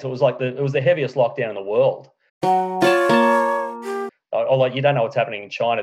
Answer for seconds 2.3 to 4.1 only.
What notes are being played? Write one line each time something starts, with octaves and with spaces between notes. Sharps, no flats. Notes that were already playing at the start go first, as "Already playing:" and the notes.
F#3 F#5
F4 C#5 D5 A5
A#3 A5
G4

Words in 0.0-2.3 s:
It was like the it was the heaviest lockdown in the world